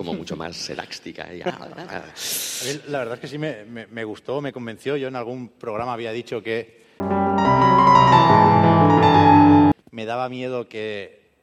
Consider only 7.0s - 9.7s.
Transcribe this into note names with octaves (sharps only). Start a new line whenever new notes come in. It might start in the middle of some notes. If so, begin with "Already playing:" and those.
Already playing: F#2 G3
G3
G3
A#5
C2 B5
F#3 B5
F#3 C6
B5
C2 A#5
A#5
E3 A5
G#2
G#2
E3
D3
A#5
G2
A5
G2 G#5
D3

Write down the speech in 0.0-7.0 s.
Como mucho más elástica. la verdad es que sí me, me gustó, me convenció yo en algún programa había dicho que